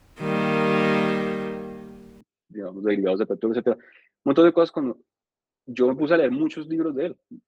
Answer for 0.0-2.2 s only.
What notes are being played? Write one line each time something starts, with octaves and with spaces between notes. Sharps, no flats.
D#3 G3 A#3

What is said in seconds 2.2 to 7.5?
derivados de petróleo, etc. Un montón de cosas cuando yo me puse a leer muchos libros de él,